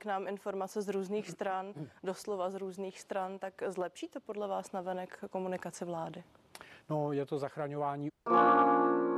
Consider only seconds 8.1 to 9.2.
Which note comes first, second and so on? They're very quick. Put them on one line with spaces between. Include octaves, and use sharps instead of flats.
A#3 F3 C#4 D4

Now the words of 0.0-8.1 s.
nám informace z různých stran, doslova z různých stran, tak zlepší to podle vás navenek komunikace vlády? No, je to zachraňování